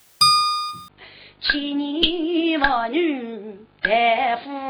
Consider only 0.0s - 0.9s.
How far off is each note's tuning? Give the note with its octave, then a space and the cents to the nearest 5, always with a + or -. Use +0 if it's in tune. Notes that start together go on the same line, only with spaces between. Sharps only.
D#6 -35